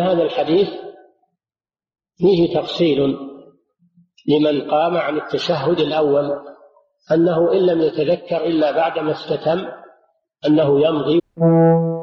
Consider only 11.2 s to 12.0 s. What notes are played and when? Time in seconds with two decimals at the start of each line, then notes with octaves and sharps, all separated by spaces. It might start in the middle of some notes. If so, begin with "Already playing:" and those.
11.40 E3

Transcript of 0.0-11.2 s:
هذا الحديث فيه تفصيل لمن قام عن التشهد الأول أنه إن لم يتذكر إلا بعدما استتم أنه يمضي